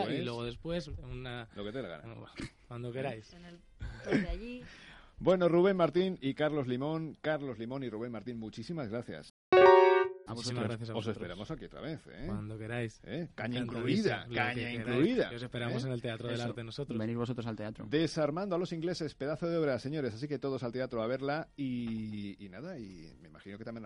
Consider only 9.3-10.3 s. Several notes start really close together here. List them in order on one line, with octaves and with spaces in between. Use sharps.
F#4 C#5 G4 A#5